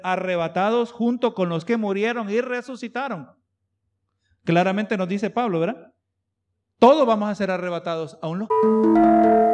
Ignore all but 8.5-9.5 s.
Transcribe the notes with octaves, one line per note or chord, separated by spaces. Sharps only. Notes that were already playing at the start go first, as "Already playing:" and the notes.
Already playing: A4 B5
A3
E4
F5
A3 E5
A4 F5